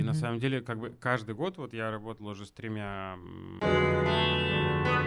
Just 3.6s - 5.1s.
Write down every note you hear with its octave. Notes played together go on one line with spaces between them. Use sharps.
F2 D3 F#3 G#3 B3
A3
G1 F2 D3 F#3
B3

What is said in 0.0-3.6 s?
на самом деле, как бы каждый год, вот я работал уже с тремя